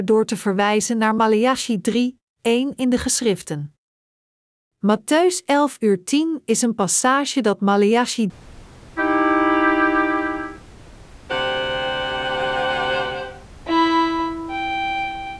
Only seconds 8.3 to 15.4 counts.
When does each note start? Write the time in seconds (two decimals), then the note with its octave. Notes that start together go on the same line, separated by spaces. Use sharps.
8.97 D#4 E4 G4
11.30 D2 C3 G4 C5 F#5
13.68 E4 B5
14.51 G5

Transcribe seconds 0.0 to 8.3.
door te verwijzen naar Maleachi 3, 1 in de geschriften. Matthäus 11 uur 10 is een passage dat Maleachi